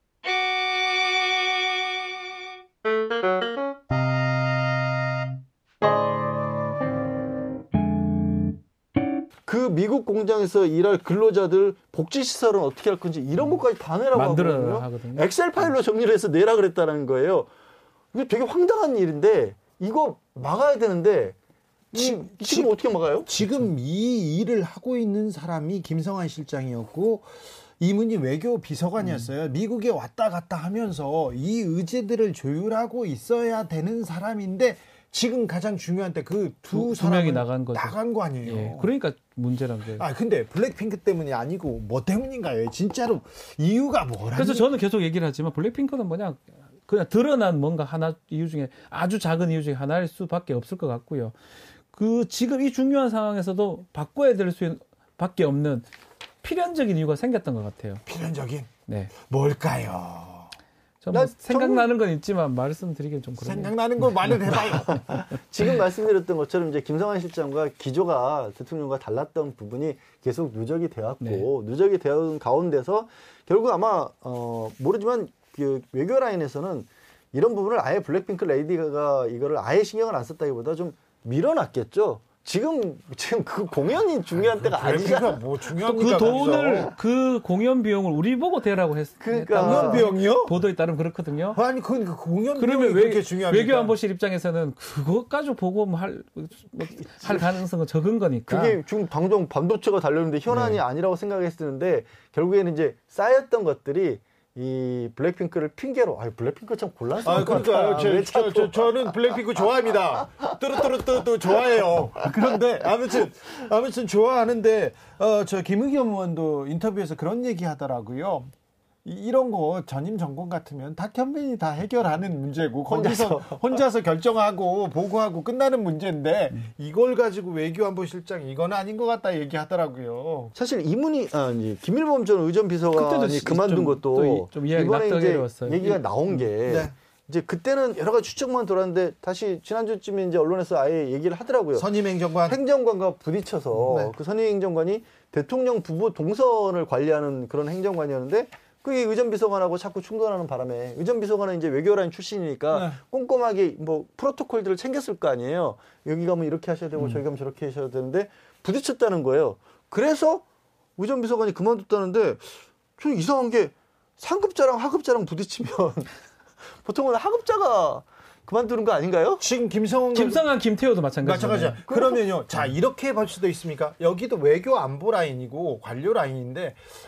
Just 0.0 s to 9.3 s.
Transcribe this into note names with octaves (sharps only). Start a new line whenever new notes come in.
F#4 D6
A3
A#3
F#3
A#3
C#4
C3 D#5 F5 A#5
A2 D3 G#4 C5 D5 D#5 F#6 G6
A1 D#2 C4
F2 D3 G#3 E5 G#5
C#4 D#4 E4 C#5 D5 F#5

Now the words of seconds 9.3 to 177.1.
그 미국 공장에서 일할 근로자들 복지 시설은 어떻게 할 건지 이런 것까지 다 내라고 하거든요. 하거든요. 엑셀 파일로 정리를 해서 내라 그랬다는 거예요. 이게 되게 황당한 일인데 이거 막아야 되는데 지 금, 지금 어떻게 막아요? 지금 이 일을 하고 있는 사람이 김성환 실장이었고 이문희 외교 비서관이었어요. 미국에 왔다 갔다 하면서 이 의제들을 조율하고 있어야 되는 사람인데 지금 가장 중요한 때그 두- 사람이 나간 거죠. 나간 거 아니에요. 예. 그러니까 문제란 게. 아 근데 블랙핑크 때문이 아니고 뭐 때문인가요? 진짜로 이유가 뭐라? 그래서 저는 계속 얘기를 하지만 블랙핑크는 뭐냐 그냥 드러난 뭔가 하나 이유 중에 아주 작은 이유 중에 하나일 수밖에 없을 것 같고요. 그 지금 이 중요한 상황에서도 바꿔야 될 수밖에 없는 필연적인 이유가 생겼던 것 같아요. 필연적인 네. 뭘까요? 나 생각나는 건 있지만 말씀드리긴 좀 그러네요. 생각나는 거 말을 해봐요. 지금 말씀드렸던 것처럼 이제 김성환 실장과 기조가 대통령과 달랐던 부분이 계속 누적이 되었고 네. 누적이 되어 가운데서 결국 아마 어 모르지만 그 외교 라인에서는 이런 부분을 아예 블랙핑크 레이디가 이거를 아예 신경을 안 썼다기보다 좀 밀어놨겠죠. 지금 지금 그 공연이 중요한 때가 블랙핑크가 아니잖아. 뭐또 중요합니까? 그 돈을 그 공연 비용을 우리 보고 대라고 했, 그러니까. 공연 비용이요? 보도에 따르면 그렇거든요. 아니 그 공연 그러면 비용이 외, 그렇게 중요합니까? 외교안보실 입장에서는 그것 가지고 보고 뭐 할, 뭐할 가능성은 적은 거니까. 그게 지금 당장 반도체가 달렸는데 현안이 네. 아니라고 생각했었는데 결국에는 이제 쌓였던 것들이 이 블랙핑크를 핑계로 아 블랙핑크 참 곤란스러울 아. 같아. 저, 왜 저, 저, 저는 블랙핑크 좋아합니다. 뚜루뚜루뚜루 좋아해요. 그런데 아무튼, 아무튼 좋아하는데, 어, 저 김의겸 의원도 인터뷰에서 그런 얘기 하더라고요. 이- 이런 거 전임 정권 같으면 다 캠페인이 다 해결하는 문제고 거기서 혼자서 결정하고 보고하고 끝나는 문제인데 이걸 가지고 외교안보 실장 이건 아닌 것 같다 얘기하더라고요. 사실 이문희 아니 김일범 전 의전 비서관이 시- 그만둔 좀- 것도 좀 이번에 이제 어려웠어요. 얘기가 이- 나온 게 네. 이제 그때는 여러 가지 추측만 돌았는데 다시 지난주쯤에 이제 언론에서 아예 얘기를 하더라고요. 선임 행정관 행정관과 부딪혀서 네. 그 선임 행정관이 대통령 부부 동선을 관리하는 그런 행정관이었는데 그게 의전 비서관하고 자꾸 충돌하는 바람에 의전 비서관은 이제 외교라인 출신이니까 네. 꼼꼼하게 뭐 프로토콜들을 챙겼을 거 아니에요. 여기 가면 이렇게 하셔야 음. 되고 저기 가면 저렇게 하셔야 되는데 부딪혔다는 거예요. 그래서 의전 비서관이 그만뒀다는데 좀 이상한 게 상급자랑 하급자랑 부딪히면 보통은 하급자가 그만두는 거 아닌가요? 지금 김성훈 김성한, 김태호도 마찬가지죠. 마찬가지야. 그러면요. 자, 이렇게 볼 수도 있습니까? 여기도 외교 안보 라인이고 관료 라인인데